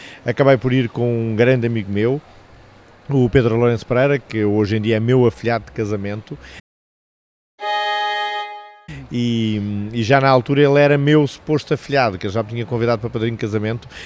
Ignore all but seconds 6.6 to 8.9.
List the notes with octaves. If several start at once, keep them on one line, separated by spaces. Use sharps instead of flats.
G#4 D#5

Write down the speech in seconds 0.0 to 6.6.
Acabei por ir com um grande amigo meu, o Pedro Lourenço Pereira, que hoje em dia é meu afilhado de casamento,